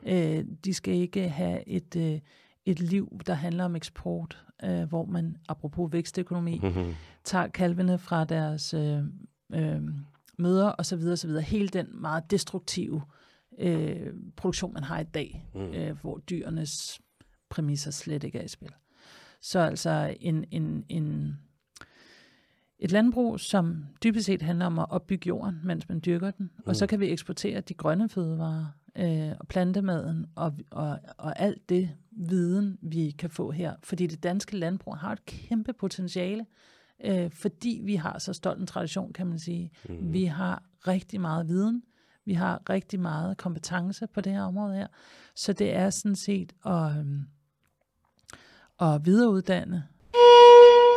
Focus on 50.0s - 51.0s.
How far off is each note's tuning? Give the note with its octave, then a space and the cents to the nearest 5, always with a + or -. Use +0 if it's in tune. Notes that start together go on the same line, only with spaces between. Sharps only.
B4 -45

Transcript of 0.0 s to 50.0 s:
Øh, de skal ikke have et, øh, et liv, der handler om eksport, øh, hvor man, apropos vækstøkonomi, Mm-hmm. tager kalvene fra deres øh, øh, møder og så videre, så videre. Hele den meget destruktive øh, produktion, man har i dag, mm. øh, hvor dyrenes præmisser slet ikke er i spil. Så altså en, en, en, et landbrug, som dybest set handler om at opbygge jorden, mens man dyrker den, mm. og så kan vi eksportere de grønne fødevarer øh, og plantemaden og, og, og alt det viden, vi kan få her. Fordi det danske landbrug har et kæmpe potentiale, øh, fordi vi har så stolt en tradition, kan man sige. Mm. Vi har rigtig meget viden, vi har rigtig meget kompetence på det her område her, så det er sådan set at, øhm, at videreuddanne